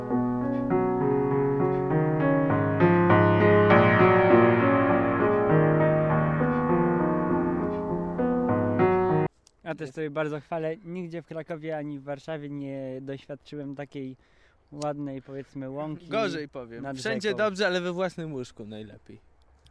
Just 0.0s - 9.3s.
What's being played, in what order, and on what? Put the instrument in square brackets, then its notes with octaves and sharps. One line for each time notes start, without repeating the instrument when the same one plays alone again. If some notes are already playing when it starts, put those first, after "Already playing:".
Already playing: [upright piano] B2 G#3 B3
B2
C#4
F#3
C#3
C#3
F#3
D#3
C#4
G#2
F3
G#2
G#3
A#1
F#3
A#2
C#4
A#1
G#3
D#3
D#4
D#2
B3
F3
D#4
F2
G#3
F3
B3
G#2
F#3
D#3